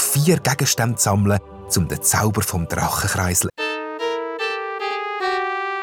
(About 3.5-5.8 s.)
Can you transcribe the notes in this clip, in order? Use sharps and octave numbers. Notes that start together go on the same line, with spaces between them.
D#4 A4
E4 A#4
G4 A4
G4 G#4
F#4 G4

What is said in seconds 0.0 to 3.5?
vier Gegenstände sammeln, um den Zauber vom Drachenkreisel